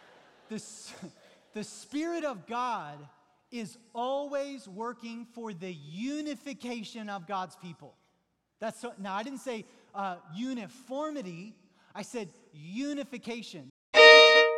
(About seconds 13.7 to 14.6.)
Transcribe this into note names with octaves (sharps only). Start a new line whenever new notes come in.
A#4 D#5